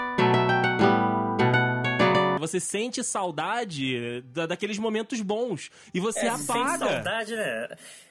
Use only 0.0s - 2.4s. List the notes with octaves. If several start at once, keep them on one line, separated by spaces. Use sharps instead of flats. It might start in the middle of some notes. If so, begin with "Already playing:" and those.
Already playing: B3 D5
B2 F#3 A3 E5
E5
G5
F#5
A2 G3 B3
B2 A3 F#5
F#5
C#5
C#3 F#3 B3 D5
D5